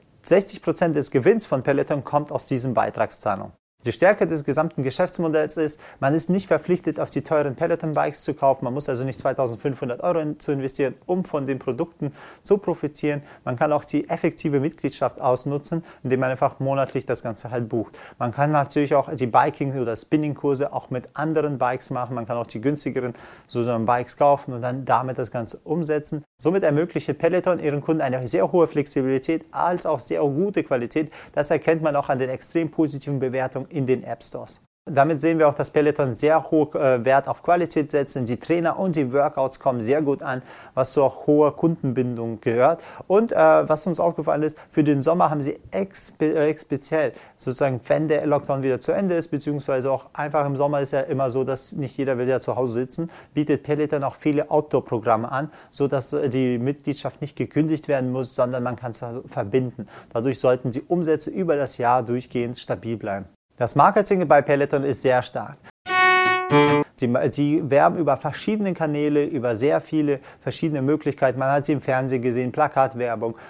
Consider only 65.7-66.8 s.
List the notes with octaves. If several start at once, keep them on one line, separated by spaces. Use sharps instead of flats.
F#4
D3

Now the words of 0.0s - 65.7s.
60 Prozent des Gewinns von Peloton kommt aus diesen Beitragszahlungen. Die Stärke des gesamten Geschäftsmodells ist, man ist nicht verpflichtet, auf die teuren Peloton-Bikes zu kaufen. Man muss also nicht 2500 Euro in, zu investieren, um von den Produkten zu profitieren. Man kann auch die effektive Mitgliedschaft ausnutzen, indem man einfach monatlich das Ganze halt bucht. Man kann natürlich auch die Biking- oder Spinning-Kurse auch mit anderen Bikes machen. Man kann auch die günstigeren sozusagen Bikes kaufen und dann damit das Ganze umsetzen. Somit ermöglicht Peloton ihren Kunden eine sehr hohe Flexibilität als auch sehr gute Qualität. Das erkennt man auch an den extrem positiven Bewertungen in den App Stores. Damit sehen wir auch, dass Peloton sehr hoch äh, Wert auf Qualität setzt. Die Trainer und die Workouts kommen sehr gut an, was zu auch hoher Kundenbindung gehört. Und äh, was uns aufgefallen ist, für den Sommer haben sie ex äh, speziell, sozusagen, wenn der Lockdown wieder zu Ende ist, beziehungsweise auch einfach im Sommer ist ja immer so, dass nicht jeder will ja zu Hause sitzen, bietet Peloton auch viele Outdoor-Programme an, sodass äh, die Mitgliedschaft nicht gekündigt werden muss, sondern man kann es verbinden. Dadurch sollten die Umsätze über das Jahr durchgehend stabil bleiben. Das Marketing bei Peloton ist sehr stark.